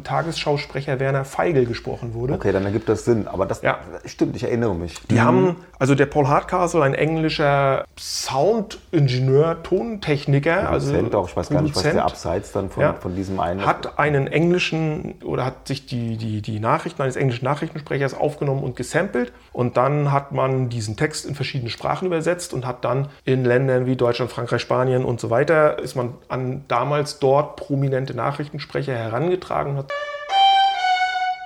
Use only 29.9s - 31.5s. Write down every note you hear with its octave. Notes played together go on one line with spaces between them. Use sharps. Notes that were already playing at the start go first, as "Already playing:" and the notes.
Already playing: D5
G5
F#5